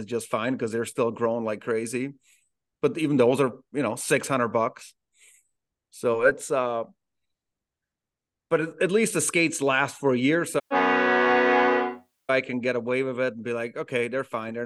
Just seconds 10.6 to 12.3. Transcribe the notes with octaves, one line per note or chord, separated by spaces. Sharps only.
F#2 B3 C#4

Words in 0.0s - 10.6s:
is just fine because they're still growing like crazy. But even those are you know six hundred bucks. So it's uh but at least the skates last for a year, so